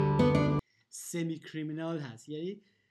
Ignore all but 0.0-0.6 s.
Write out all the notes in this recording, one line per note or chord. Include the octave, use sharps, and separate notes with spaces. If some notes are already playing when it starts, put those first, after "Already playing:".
Already playing: D2 D3 G3
B3
D4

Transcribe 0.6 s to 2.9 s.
سمی کریمینال هست. یعنی